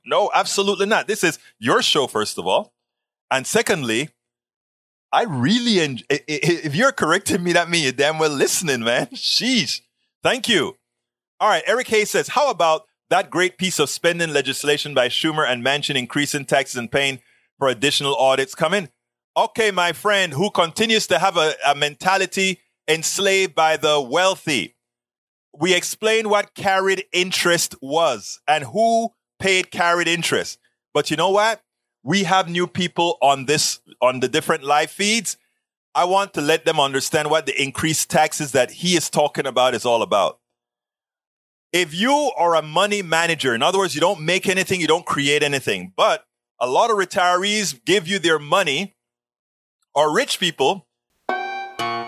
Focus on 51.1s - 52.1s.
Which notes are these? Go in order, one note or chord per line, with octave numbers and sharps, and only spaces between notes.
F#4 G5
A#2 C#6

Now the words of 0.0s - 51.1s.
No, absolutely not. This is your show, first of all. And secondly, I really enjoy, if you're correcting me, that means you're damn well listening, man. Sheesh. Thank you. All right. Eric Hayes says, how about that great piece of spending legislation by Schumer and Manchin increasing taxes and paying for additional audits coming? Okay, my friend who continues to have a, a mentality enslaved by the wealthy we explained what carried interest was and who paid carried interest. But you know what? We have new people on this, on the different live feeds. I want to let them understand what the increased taxes that he is talking about is all about. If you are a money manager, in other words, you don't make anything, you don't create anything, but a lot of retirees give you their money or rich people